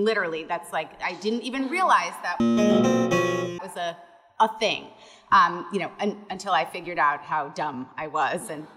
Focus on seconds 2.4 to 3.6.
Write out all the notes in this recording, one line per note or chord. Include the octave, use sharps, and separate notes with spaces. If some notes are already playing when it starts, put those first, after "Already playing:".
Already playing: A#2
G#3
B1
C4
F3 C#4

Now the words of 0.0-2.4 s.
literally, that's like, I didn't even realize that